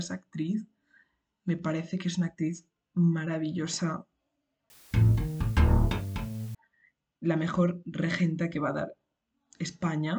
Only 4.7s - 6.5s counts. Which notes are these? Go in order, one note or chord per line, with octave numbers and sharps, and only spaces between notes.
A1 F2
D#3
A2
D1 E2
G2
A2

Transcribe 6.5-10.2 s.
la mejor regenta que va a dar España.